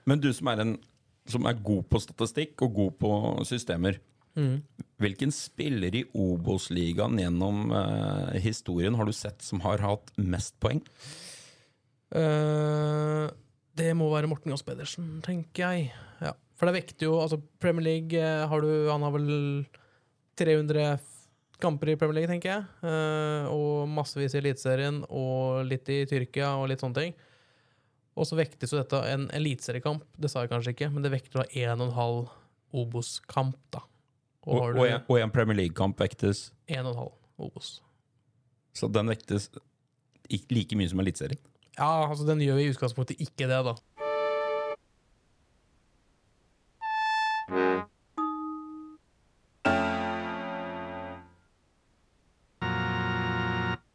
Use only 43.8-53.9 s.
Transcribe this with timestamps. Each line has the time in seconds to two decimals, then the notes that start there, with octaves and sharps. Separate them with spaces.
44.00 A4 D5
46.83 A5
47.51 F#2 G#3
48.18 D#4 D#6
49.65 F2 A3 C#4 G5 F6 E7
52.62 F2 A#2 F#3 A#5 F6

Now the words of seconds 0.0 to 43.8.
men du som er, en, som er god på statistikk og god på systemer, hvilken spiller i Obos-ligaen gjennom eh, historien har du sett som har hatt mest poeng? Eh, det må være Morten Johs Pedersen, tenker jeg. Ja. For det vekter jo altså Premier League eh, har du Han har vel 300 kamper i Premier League, tenker jeg. Eh, og massevis i Eliteserien, og litt i Tyrkia, og litt sånne ting. Og så vektes jo dette en eliteseriekamp, det sa jeg kanskje ikke, men det vekter da 1,5 Obos-kamp, da. Og, Og, og, en, og en Premier League-kamp vektes, 1,5 Obos. så den vektes like mye som Eliteserien. Ja, altså den gjør i utgangspunktet ikke det, da.